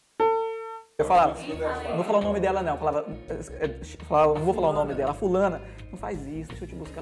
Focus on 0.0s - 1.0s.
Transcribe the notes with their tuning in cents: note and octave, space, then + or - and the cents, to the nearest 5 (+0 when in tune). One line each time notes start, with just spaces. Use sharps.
A4 +35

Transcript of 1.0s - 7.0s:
Eu falava, não vou falar o nome dela, não. Eu falava, falava, não vou falar o nome dela. Fulana, não faz isso, deixa eu te buscar.